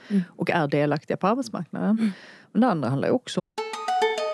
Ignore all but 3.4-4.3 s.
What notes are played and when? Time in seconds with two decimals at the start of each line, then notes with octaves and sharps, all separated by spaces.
3.58 A4
3.73 D#6
3.88 F#5
4.02 A4
4.18 D#5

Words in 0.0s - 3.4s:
mm. och är delaktiga på arbetsmarknaden. Mm. Men det andra handlar också